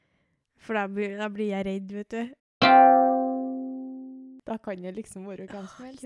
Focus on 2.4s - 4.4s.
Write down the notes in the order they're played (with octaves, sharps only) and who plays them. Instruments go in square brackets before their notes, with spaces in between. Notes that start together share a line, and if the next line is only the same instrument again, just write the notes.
[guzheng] C4 F4 G4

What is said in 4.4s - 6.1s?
Da kan det liksom være hvem som helst.